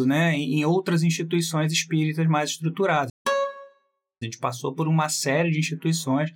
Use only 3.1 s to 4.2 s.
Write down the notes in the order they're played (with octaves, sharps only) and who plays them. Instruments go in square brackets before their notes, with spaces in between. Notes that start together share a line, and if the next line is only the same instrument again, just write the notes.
[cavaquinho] C#5